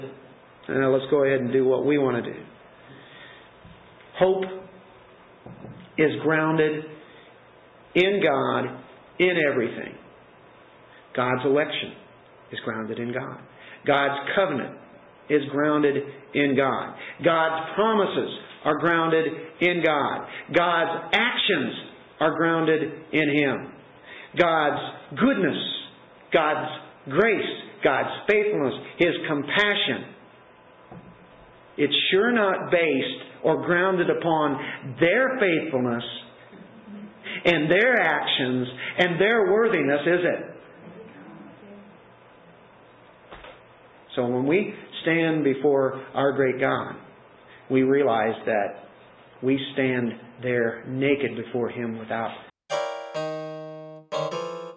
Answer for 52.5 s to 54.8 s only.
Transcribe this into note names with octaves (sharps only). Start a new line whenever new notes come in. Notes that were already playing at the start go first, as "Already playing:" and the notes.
E4 A#4 C#5 D5 F5 G5
D#3 D#4
D3 D#3 C#4
E3 F3 A4